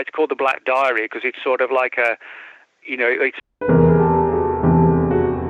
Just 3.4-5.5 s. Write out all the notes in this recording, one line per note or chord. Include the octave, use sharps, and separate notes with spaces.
B4
F1 E2 C3 G#4 A#4
G#4
G4 A4
F#4 G#4
F1 E2 C3 G4 A4
F#4 G#4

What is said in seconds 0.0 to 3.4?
it's called the Black Diary because it's sort of like a you know, it's